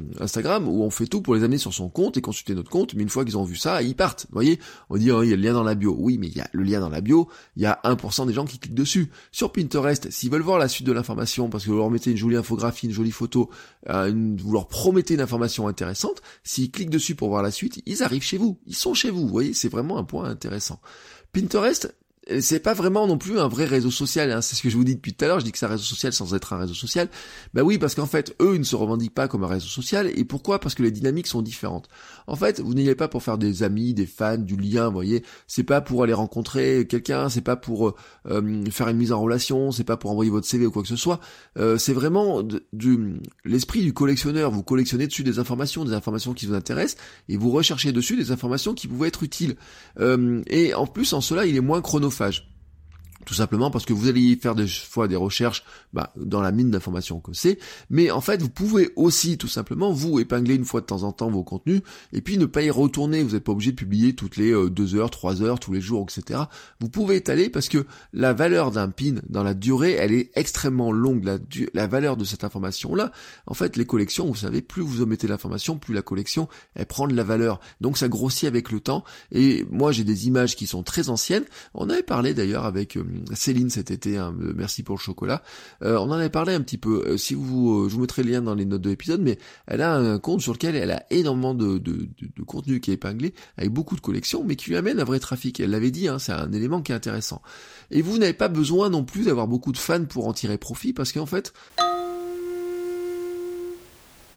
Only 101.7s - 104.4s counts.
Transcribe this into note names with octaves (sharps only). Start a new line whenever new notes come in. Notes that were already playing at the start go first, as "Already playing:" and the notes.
F4 F5 D#6